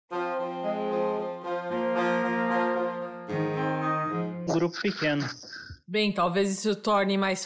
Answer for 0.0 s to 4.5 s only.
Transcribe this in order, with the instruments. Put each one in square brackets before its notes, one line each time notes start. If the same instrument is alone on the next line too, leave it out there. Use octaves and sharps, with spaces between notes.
[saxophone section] F3 [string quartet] C4
[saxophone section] F3
G#3
F3
F3
F3
[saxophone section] F3 [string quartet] A#3
[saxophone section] F3
F3
F3
F3
F3
[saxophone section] G#2 [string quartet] D#3
[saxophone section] C4
D#4
[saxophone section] G#2 [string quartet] F3